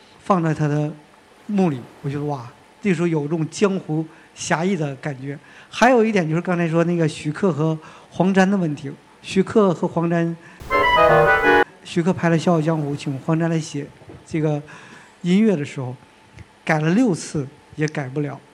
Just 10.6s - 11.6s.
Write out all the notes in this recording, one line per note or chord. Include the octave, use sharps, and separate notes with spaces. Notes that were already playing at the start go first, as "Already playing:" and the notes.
E2 G2 A4 C#5 C6
B5
E3 D#5
A#2 D#3 B3
G4 A4 B4
G#3 A#3 D4 F#4 B4 G#5